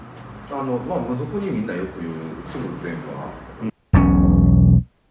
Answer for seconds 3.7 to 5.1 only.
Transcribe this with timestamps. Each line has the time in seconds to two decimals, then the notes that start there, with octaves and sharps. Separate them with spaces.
3.93 E1 B1 C3 C#4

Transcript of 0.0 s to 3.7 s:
あのまあ俗にみんなよく言うすぐ電うん。